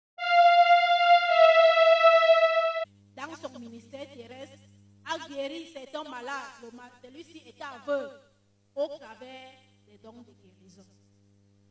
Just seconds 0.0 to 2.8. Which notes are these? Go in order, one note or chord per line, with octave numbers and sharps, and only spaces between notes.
F5
E5